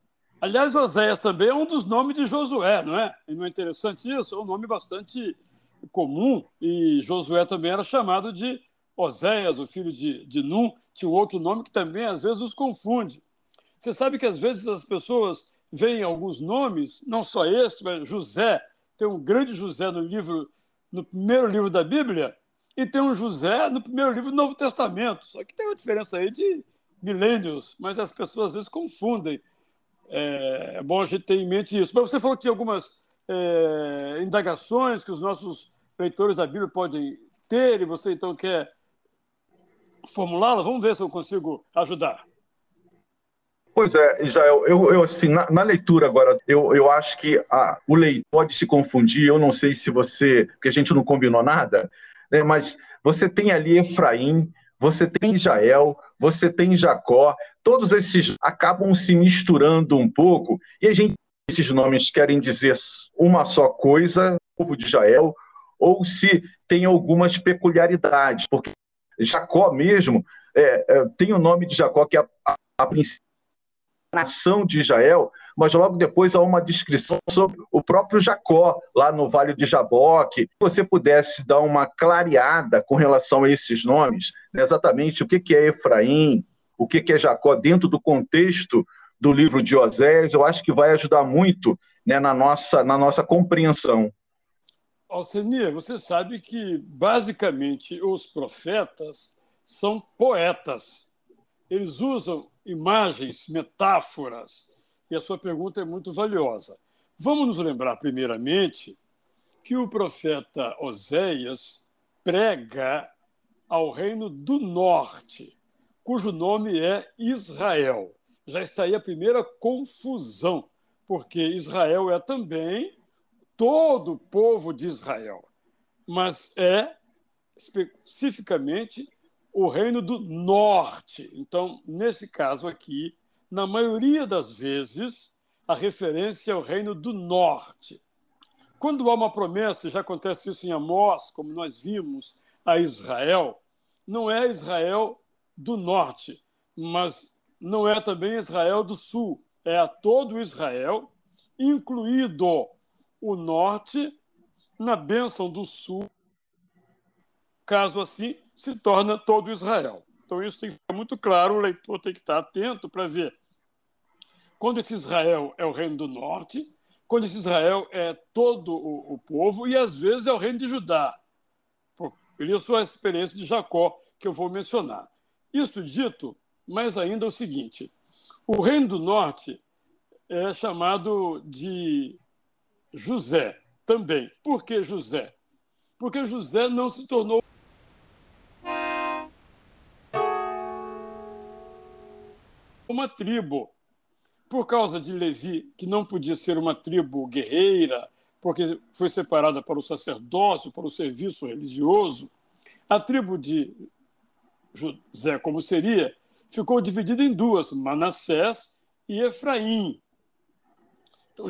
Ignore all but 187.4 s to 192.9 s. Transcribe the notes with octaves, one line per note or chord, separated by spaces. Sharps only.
C4 D#4 F4
A3 F#4 G#4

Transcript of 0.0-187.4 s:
Aliás, Oséias também é um dos nomes de Josué, não é? E não é interessante isso? É um nome bastante comum, e Josué também era chamado de Oséias, o filho de, de Num, tinha um outro nome que também às vezes os confunde. Você sabe que às vezes as pessoas veem alguns nomes, não só este, mas José, tem um grande José no livro, no primeiro livro da Bíblia, e tem um José no primeiro livro do Novo Testamento. Só que tem uma diferença aí de milênios, mas as pessoas às vezes confundem. É, é bom a gente ter em mente isso. Mas você falou que tinha algumas é, indagações que os nossos leitores da Bíblia podem ter e você então quer formulá-las? Vamos ver se eu consigo ajudar. Pois é, Israel, eu, eu assim, na, na, leitura agora, eu, eu acho que a, o leitor pode se confundir, eu não sei se você, porque a gente não combinou nada, né, mas você tem ali Efraim, você tem Israel, você tem Jacó, todos esses acabam se misturando um pouco, e a gente esses nomes querem dizer uma só coisa, povo de Israel, ou se tem algumas peculiaridades, porque Jacó mesmo é, é, tem o nome de Jacó, que é a, a, nação de Israel, mas logo depois há uma descrição sobre o próprio Jacó, lá no Vale de Jaboque. Se você pudesse dar uma clareada com relação a esses nomes, né, exatamente o que é Efraim, o que é Jacó, dentro do contexto do livro de Oséias, eu acho que vai ajudar muito né, na, nossa, na nossa compreensão. Alcenia, você sabe que, basicamente, os profetas são poetas. Eles usam imagens, metáforas, e a sua pergunta é muito valiosa. Vamos nos lembrar, primeiramente, que o profeta Oséias prega ao reino do norte, cujo nome é Israel já está aí a primeira confusão, porque Israel é também todo o povo de Israel, mas é especificamente o reino do norte. Então, nesse caso aqui, na maioria das vezes, a referência é o reino do norte. Quando há uma promessa, já acontece isso em Amós, como nós vimos, a Israel, não é Israel do norte, mas não é também Israel do sul, é a todo Israel, incluído o norte, na bênção do sul, caso assim se torna todo Israel. Então isso tem que ficar muito claro, o leitor tem que estar atento para ver quando esse Israel é o reino do norte, quando esse Israel é todo o, o povo, e às vezes é o reino de Judá. Por isso a experiência de Jacó, que eu vou mencionar. Isso dito, mais ainda o seguinte: o reino do norte é chamado de José também. Por que José? Porque José não se tornou